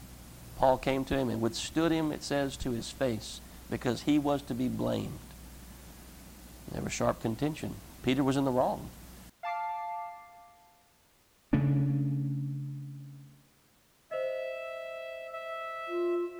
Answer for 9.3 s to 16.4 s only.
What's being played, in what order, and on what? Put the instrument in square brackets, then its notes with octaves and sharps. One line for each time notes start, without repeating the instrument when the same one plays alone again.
[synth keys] F5 A5 D6 C7
[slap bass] C#3 A3 C#4 D4
[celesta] C5 D#5 [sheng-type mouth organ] E5
[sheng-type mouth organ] E5
[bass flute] F4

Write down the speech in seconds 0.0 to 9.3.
Paul came to him and withstood him, it says, to his face, because he was to be blamed. There was sharp contention. Peter was in the wrong.